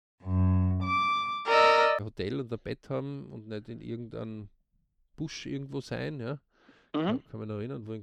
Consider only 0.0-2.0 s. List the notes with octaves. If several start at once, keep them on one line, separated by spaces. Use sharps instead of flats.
F#2
D6
A#4 D5 D#5 E6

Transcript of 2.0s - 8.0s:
ein Hotel und ein Bett haben und nicht in irgendeinem Busch irgendwo sein, ja. Mhm. Kann man erinnern, wo in